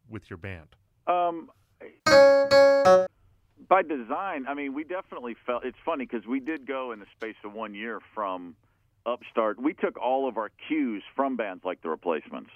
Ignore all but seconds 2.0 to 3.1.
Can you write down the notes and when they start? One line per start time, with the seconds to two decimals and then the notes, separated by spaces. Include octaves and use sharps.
2.07 D#4
2.11 C#4
2.51 C#4
2.85 F#3